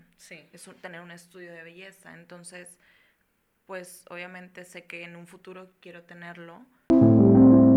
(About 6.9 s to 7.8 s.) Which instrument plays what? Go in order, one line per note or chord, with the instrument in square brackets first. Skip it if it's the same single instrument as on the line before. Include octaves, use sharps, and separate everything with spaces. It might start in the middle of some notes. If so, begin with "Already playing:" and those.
Already playing: [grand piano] C4 E4
A2
G3
C4
E4